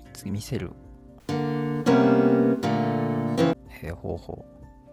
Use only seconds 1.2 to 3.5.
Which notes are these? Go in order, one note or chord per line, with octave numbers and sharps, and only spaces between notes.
D3 A#3
C3 G3 A#3 B3 C#4
A#2 D3 A3
C#3 E3 C4